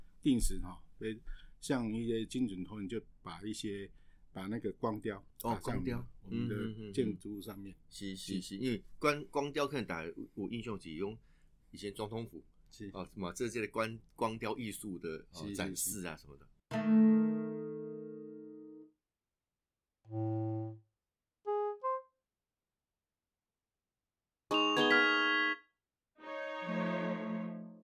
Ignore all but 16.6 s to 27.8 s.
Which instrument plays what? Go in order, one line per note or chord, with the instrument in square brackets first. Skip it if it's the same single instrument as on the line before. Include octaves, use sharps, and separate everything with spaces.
[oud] D#3 A3
[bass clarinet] A2
G#4
C5
[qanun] G#3 D#4 [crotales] C#6 F7
[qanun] B3 D#4 G#4 [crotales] G#6 G7
[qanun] A#3 [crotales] F6 G#6 B6
[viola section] D#4 C#5
[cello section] F3 A3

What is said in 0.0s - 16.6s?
定时哈，会像一些精准投影，就把一些把那个光雕哦光雕。我们的建筑物上面。是是是，因为光光雕可能打我印象是用以前总统府是。啊什么这些的光光雕艺术的、展示啊什么的。